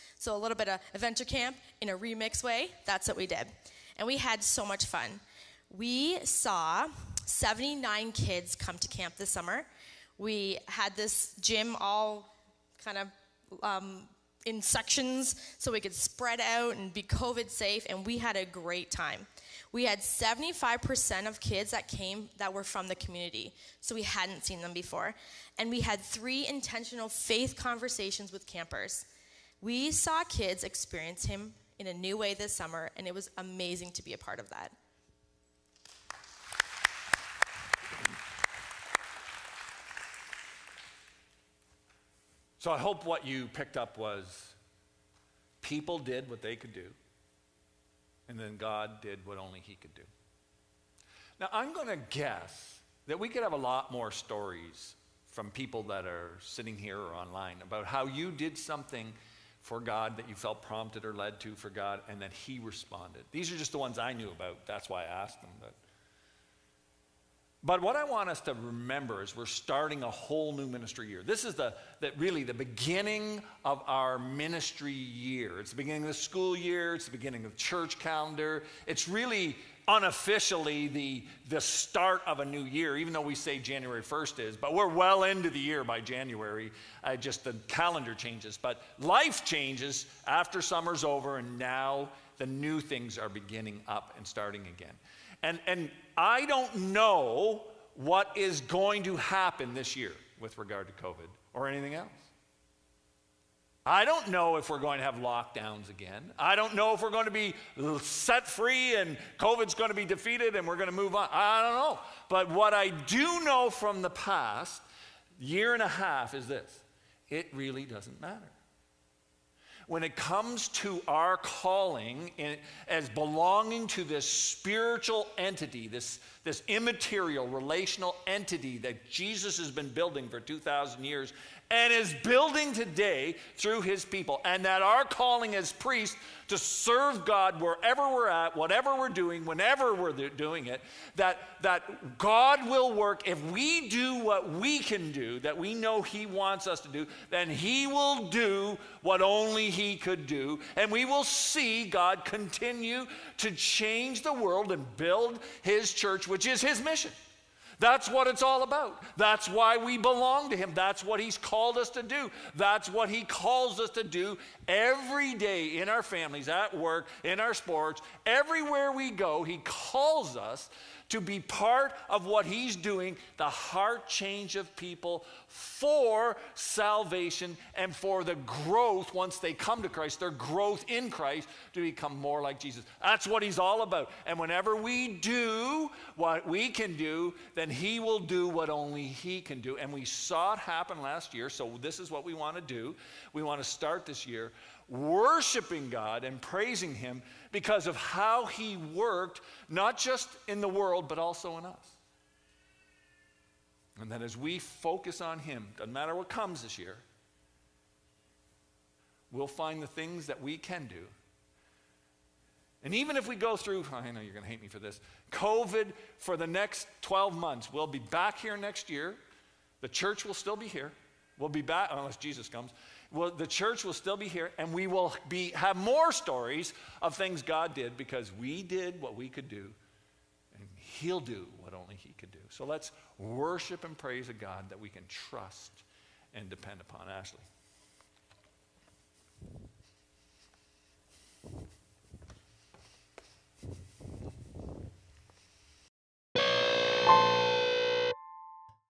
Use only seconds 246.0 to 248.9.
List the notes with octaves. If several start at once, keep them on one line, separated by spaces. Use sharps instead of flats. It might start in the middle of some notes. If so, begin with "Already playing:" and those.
B4 C#5
A5 C6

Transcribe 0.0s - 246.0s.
So a little bit of adventure camp in a remix way. That's what we did and we had so much fun. We saw 79 kids come to camp this summer. We had this gym all kind of um, in sections so we could spread out and be COVID safe, and we had a great time. We had 75% of kids that came that were from the community, so we hadn't seen them before. And we had three intentional faith conversations with campers. We saw kids experience Him in a new way this summer, and it was amazing to be a part of that. So I hope what you picked up was people did what they could do, and then God did what only He could do. Now, I'm going to guess that we could have a lot more stories from people that are sitting here or online about how you did something for God that you felt prompted or led to for God, and that He responded. These are just the ones I knew about. That's why I asked them. But, but what I want us to remember is we're starting a whole new ministry year. This is the that really the beginning of our ministry year. It's the beginning of the school year. It's the beginning of the church calendar. It's really unofficially the, the start of a new year, even though we say January 1st is, but we're well into the year by January. Uh, just the calendar changes. But life changes after summer's over, and now the new things are beginning up and starting again. And, and I don't know what is going to happen this year with regard to COVID or anything else. I don't know if we're going to have lockdowns again. I don't know if we're going to be set free and COVID's going to be defeated and we're going to move on. I don't know. But what I do know from the past year and a half is this it really doesn't matter. When it comes to our calling in, as belonging to this spiritual entity, this, this immaterial relational entity that Jesus has been building for 2,000 years, and is building today through his people. And that our calling as priests to serve God wherever we're at, whatever we're doing, whenever we're doing it, that, that God will work. If we do what we can do, that we know he wants us to do, then he will do what only he could do. And we will see God continue to change the world and build his church, which is his mission. That's what it's all about. That's why we belong to Him. That's what He's called us to do. That's what He calls us to do every day in our families, at work, in our sports, everywhere we go. He calls us to be part of what he's doing, the heart change of people for salvation and for the growth once they come to Christ, their growth in Christ to become more like Jesus. That's what he's all about. And whenever we do what we can do, then he will do what only he can do. And we saw it happen last year, so this is what we want to do. We want to start this year worshiping God and praising Him because of how He worked, not just in the world, but also in us. And that as we focus on Him, doesn't matter what comes this year, we'll find the things that we can do. And even if we go through, I know you're going to hate me for this, COVID for the next 12 months, we'll be back here next year. The church will still be here. We'll be back, unless Jesus comes. Well, the church will still be here, and we will be, have more stories of things God did because we did what we could do, and He'll do what only He could do. So let's worship and praise a God that we can trust and depend upon. Ashley.